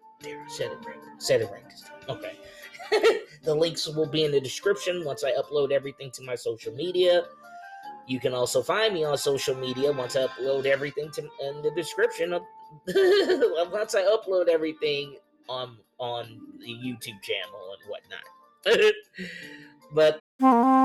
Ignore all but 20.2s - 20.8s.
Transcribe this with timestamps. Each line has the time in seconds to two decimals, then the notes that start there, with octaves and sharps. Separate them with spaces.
20.40 C4
20.52 A#3
20.63 C4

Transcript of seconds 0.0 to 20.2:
There i said it right said it right. Okay. The links will be in the description once i upload everything to my social media. You can also find me on social media once i upload everything to in the description of once i upload everything on on the youtube channel and whatnot. But